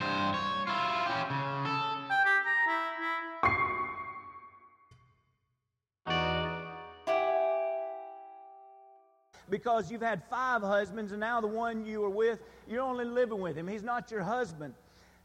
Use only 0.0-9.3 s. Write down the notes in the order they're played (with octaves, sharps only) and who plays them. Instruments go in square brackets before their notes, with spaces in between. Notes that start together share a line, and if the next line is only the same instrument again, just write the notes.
[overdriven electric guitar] G2 C5
C#5
E4 F4
C#4 G4
C#3
A4
[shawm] G5
G4
A#5
E4
E4
[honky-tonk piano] C#6 C7
[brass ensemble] E2 [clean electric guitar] D#4 D5 [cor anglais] F#4
[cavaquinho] E4 G4 F#5 G#5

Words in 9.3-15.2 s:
because you've had five husbands, and now the one you are with, you're only living with him. He's not your husband.